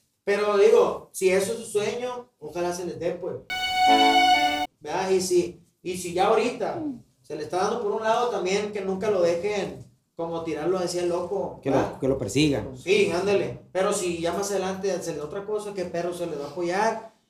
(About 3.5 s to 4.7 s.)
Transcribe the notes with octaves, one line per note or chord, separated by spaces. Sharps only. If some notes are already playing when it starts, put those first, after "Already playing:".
Already playing: F#5
A3 C#4 E4 A4
D4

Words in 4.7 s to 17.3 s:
¿Verdad? Y si, y si ya ahorita se le está dando por un lado también que nunca lo dejen como tirarlo decía el loco. Que lo, que lo persiga. Sí, ándale. Pero si ya más adelante se le da otra cosa, ¿qué perro se le va a apoyar?